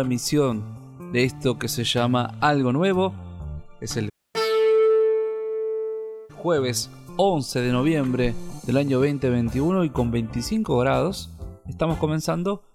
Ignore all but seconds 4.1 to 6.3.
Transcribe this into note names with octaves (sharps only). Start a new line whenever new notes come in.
A3 A4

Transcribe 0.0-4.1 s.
emisión de esto que se llama Algo Nuevo. Es el